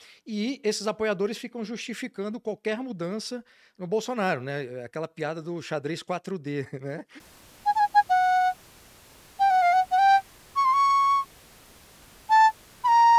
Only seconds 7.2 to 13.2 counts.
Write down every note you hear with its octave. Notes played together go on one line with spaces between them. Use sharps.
G#5
A5
G#5
G#5
F#5
G5
F#5
F5
F#5
F#5
G5
C#6
C6
C#6
A5
B5
A#5